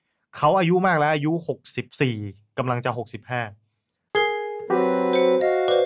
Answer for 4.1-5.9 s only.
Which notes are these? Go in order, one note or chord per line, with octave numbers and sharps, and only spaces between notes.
G#4 A#4 G#6 C7
F#3 C4 F#4 G4 B4
C5 C#7
F#4 D#5 F5
B4 C5 D5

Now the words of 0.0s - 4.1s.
เขาอายุมากแล้วอายุ 64กำลังจะ 65